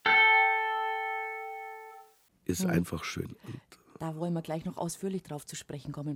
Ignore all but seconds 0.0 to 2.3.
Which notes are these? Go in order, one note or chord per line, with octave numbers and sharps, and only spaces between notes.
A4 G5